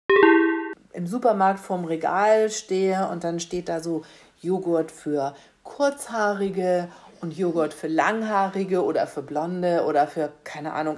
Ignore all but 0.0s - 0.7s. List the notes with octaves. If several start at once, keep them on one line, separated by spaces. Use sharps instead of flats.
G4
G#4
E4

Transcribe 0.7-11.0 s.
im Supermarkt vorm Regal stehe und dann steht da so Joghurt für kurzhaarige und Joghurt für langhaarige oder für blonde oder für keine Ahnung.